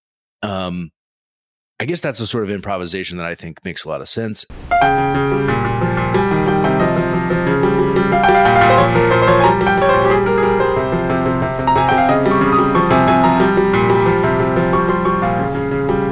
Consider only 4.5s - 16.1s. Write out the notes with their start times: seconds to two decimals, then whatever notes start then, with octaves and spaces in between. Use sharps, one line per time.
4.71 F5
4.81 C#3 G5
4.98 C#3
5.14 C#3
5.32 G3
5.48 A#2
5.65 A#2
5.81 F3
5.97 A#2
6.14 G3 G#5
6.31 D#3
6.47 G3 G5
6.64 C3 G5
6.80 F3 D#5
6.96 F3
7.14 F3
7.30 F3
7.47 C#3
7.63 G3
7.79 G3
7.96 G3
8.12 G3 F5
8.23 G5
8.29 G3
8.35 F5
8.45 A#2 G5
8.56 F5
8.61 A#2
8.70 C5
8.78 F3 C#5
8.95 F3 A#4
9.11 A#2 C5
9.22 C5
9.27 F3 C#5
9.40 G#5
9.44 G3 A#5
9.61 G3
9.67 G5
9.77 G3 C#5
9.89 C5
9.94 A#2
10.05 G4
10.10 G3 G#4
10.26 G3 A#4
10.38 G#4
10.43 G3 A#4
10.59 G3 C5
10.76 C3
10.92 F3
11.10 C3
11.26 C3
11.42 C3
11.59 C3
11.67 A#5
11.76 C3 G#5
11.89 C3 G5
11.98 F5
12.09 C#3 D#5
12.26 G3
12.31 C#6
12.41 C#3
12.52 D#6
12.59 G3
12.75 F3 C#6
12.91 C3 G#5
13.08 C3 G#5
13.24 F3 A#5
13.40 G3
13.57 G3
13.73 A#2
13.90 G3
14.06 F3
14.24 C3
14.40 C3
14.56 F3
14.73 G3 C#6
14.89 G3 C6
15.05 G3 C#6
15.22 A#2 F5
15.39 C#3
15.55 C#3
15.71 C#3
15.89 G3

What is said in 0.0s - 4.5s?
Um, I guess that's the sort of improvisation that I think makes a lot of sense